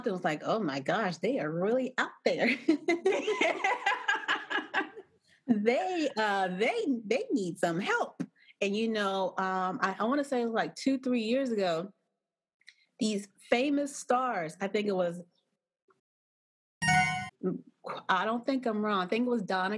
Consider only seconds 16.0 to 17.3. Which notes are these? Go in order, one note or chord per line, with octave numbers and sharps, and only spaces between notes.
A#5
F#5
C6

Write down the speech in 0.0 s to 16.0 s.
them was like, "Oh my gosh, they are really out there." they uh, they they need some help, and you know, um, I, I want to say like two three years ago, these famous stars. I think it was